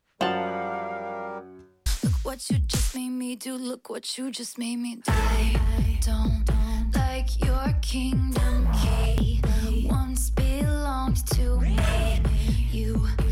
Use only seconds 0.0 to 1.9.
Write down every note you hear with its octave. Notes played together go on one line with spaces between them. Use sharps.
F#2 F3 G3 G4 A#4 F5 F#5 A5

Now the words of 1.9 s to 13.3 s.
Look what you just made me do. Look what you just made me do. I don't like your kingdom key. Once belonged to me. You